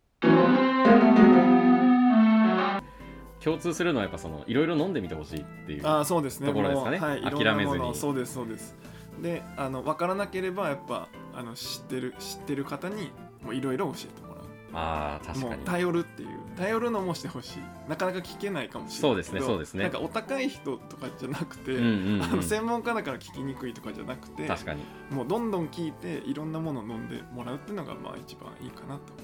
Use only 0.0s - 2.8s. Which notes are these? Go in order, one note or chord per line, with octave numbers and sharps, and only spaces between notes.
E3 F#3 C#4
C4
F3 G3 B3
C4
G#3 A#3 B3
G3 A3
F#3 G#3
F3 G3
A3
F#3
G3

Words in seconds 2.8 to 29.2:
共通するのはやっぱそのいろいろ飲んでみてほしいっていうああそうですね。ところですかね。はい、諦めずに。そうですそうです。であの分からなければやっぱあの知ってる知ってる方にもういろいろ教えてもらう。っあ確かに。頼るっていう頼るのもしてほしい。なかなか聞けないかもしれないそうですねそうですね。なんかお高い人とかじゃなくて、うんうんうん、あの専門家だから聞きにくいとかじゃなくて確かに。もうどんどん聞いていろんなものを飲んでもらうっていうのがまあ一番いいかなと